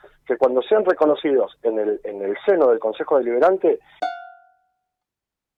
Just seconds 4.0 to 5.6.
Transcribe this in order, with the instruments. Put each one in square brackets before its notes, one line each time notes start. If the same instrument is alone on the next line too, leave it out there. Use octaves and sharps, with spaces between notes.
[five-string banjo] F5 F#5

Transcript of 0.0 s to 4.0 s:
que cuando sean reconocidos en el, en el seno del Consejo Deliberante,